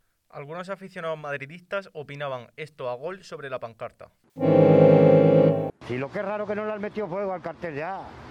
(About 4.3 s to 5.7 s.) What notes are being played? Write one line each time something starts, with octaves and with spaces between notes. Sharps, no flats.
G#2 D#3 E3 C4 C#4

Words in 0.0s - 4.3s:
Algunos aficionados madridistas opinaban esto a gol sobre la pancarta.